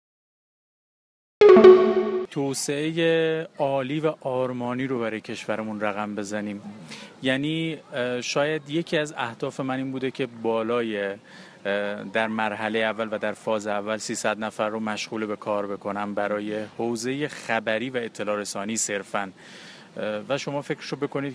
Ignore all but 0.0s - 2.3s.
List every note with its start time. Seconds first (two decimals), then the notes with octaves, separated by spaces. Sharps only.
1.41 G#4
1.49 F#4
1.56 A3
1.64 F#4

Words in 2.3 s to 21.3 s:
توسعه عالی و آرمانی رو برای کشورمون رقم بزنیم. یعنی شاید یکی از اهداف من این بوده که بالای در مرحله اول و در فاز اول 300 نفر رو مشغول به کار بکنم برای حوزه خبری و اطلاع رسانی صرفاً. و شما فکرشو بکنید